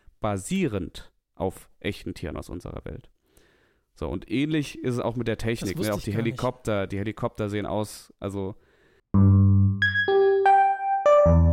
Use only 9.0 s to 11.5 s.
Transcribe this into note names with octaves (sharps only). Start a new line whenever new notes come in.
G2
G#6
G4
G5
D5
E2